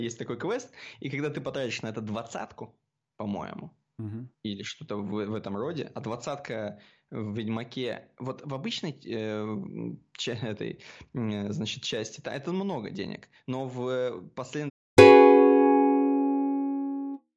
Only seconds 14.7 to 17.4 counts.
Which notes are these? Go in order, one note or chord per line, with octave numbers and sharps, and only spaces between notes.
C#4 F#4 G#4 B4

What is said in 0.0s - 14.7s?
есть такой квест, и когда ты потратишь на это двадцатку, по-моему, угу. или что-то в, в этом роде, а двадцатка в Ведьмаке, вот в обычной э, ча, этой, э, значит, части, да, это много денег, но в последнем